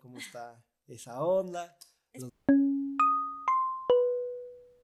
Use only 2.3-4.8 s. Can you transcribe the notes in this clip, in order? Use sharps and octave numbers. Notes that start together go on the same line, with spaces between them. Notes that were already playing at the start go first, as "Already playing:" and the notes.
C#4
D#6
C6
B4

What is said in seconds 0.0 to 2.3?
cómo está esa onda. Los